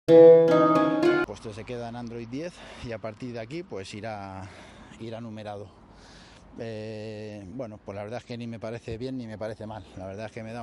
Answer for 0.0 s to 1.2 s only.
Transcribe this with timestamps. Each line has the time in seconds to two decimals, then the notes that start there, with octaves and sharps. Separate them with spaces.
0.08 E3
0.48 C#4 D#4
0.75 C#4
1.03 F4 F#5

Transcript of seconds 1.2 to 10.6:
postre, se queda en Android 10 y a partir de aquí pues irá, irá numerado. Eh, bueno, pues la verdad es que ni me parece bien ni me parece mal, la verdad es que me da